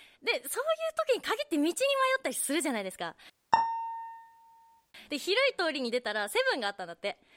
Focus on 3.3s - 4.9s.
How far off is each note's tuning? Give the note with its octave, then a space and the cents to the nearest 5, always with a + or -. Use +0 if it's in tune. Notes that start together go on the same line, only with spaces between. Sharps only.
A#5 -35